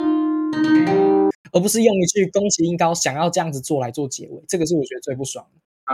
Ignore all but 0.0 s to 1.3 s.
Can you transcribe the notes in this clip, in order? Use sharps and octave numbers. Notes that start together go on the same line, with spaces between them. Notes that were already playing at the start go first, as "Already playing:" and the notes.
Already playing: D#4 F4
D#4
D#4
F3
G3